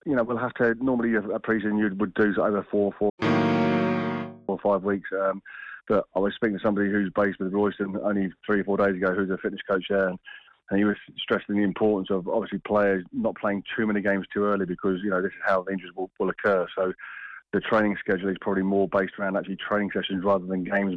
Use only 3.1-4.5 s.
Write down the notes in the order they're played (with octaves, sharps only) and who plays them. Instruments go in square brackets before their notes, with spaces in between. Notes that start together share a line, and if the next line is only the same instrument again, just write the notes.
[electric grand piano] A2 D#3 [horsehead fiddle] F#3 A#3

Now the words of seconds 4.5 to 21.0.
or five weeks. Um, but I was speaking to somebody who's based with Royston only three or four days ago, who's a fitness coach there, and and he was stressing the importance of obviously players not playing too many games too early because you know this is how the injuries will, will occur. So the training schedule is probably more based around actually training sessions rather than games.